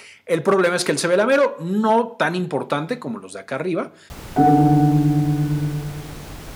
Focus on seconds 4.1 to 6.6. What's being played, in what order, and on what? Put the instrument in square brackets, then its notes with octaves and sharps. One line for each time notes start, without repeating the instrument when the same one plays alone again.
[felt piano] D3 D#3 A4 F#5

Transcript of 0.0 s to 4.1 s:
El problema es que el cebelamero no tan importante como los de acá arriba,